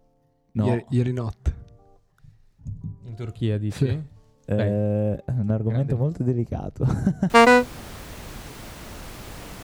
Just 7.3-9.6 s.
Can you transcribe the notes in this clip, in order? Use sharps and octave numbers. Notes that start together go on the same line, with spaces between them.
A#3
B3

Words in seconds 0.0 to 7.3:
no, ieri, ieri notte. In Turchia dici? Sì. eh, è un argomento Grande. molto delicato.